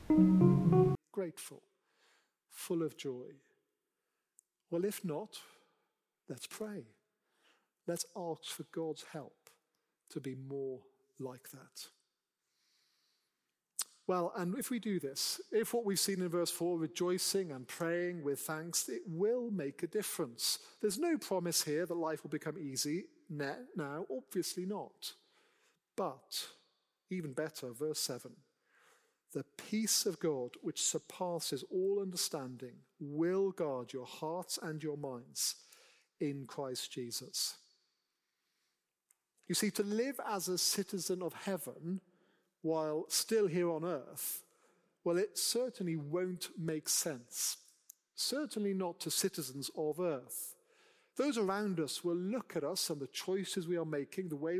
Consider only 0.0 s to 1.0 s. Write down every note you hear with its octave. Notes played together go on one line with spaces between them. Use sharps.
D#4
F#3
C#3 F4
E3
F#4